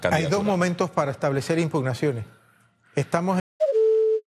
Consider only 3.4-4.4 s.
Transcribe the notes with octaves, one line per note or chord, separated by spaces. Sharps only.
D#5
C#5
A4